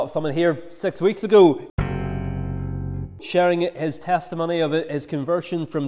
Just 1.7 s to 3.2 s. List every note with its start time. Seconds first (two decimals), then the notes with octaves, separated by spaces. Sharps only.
1.78 F#1 C3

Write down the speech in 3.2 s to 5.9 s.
sharing his testimony of his conversion from